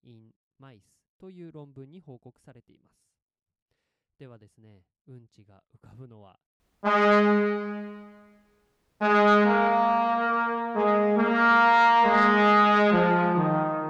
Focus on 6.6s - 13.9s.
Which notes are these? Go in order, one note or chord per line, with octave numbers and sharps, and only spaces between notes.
G#3
G#3
A#3
G#3
A#3
G#3
F3
D#3